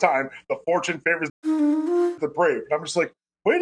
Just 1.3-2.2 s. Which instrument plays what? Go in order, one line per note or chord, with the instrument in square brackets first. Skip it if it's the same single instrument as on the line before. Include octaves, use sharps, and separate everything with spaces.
[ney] D#4
D4
D#4
F4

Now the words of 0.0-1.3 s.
time, the fortune favors